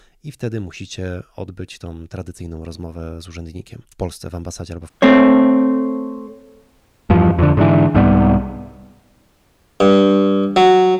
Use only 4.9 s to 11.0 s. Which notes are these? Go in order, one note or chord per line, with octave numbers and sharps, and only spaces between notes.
A3 C4 C#5
E2 G2 F3
F2 D3
G#2 D3 E3
C2 G#2 G3 B3
G2
F#3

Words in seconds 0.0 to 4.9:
i wtedy musicie odbyć tą tradycyjną rozmowę z urzędnikiem w Polsce, w ambasadzie albo w